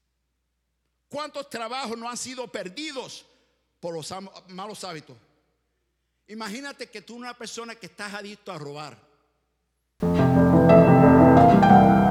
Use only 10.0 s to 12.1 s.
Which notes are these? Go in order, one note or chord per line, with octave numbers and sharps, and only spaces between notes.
F2
C3
F1
E3
F2 E5
C3
F1
E3
A#2 F5
G3
G5
C2 F#5